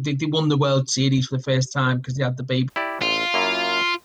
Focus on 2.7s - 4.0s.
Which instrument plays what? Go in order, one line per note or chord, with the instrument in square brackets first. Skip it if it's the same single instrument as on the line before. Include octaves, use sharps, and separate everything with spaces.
[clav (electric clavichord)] E4 G4 D5
[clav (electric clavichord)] A1 [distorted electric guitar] F4
[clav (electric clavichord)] F#2 A#3 E4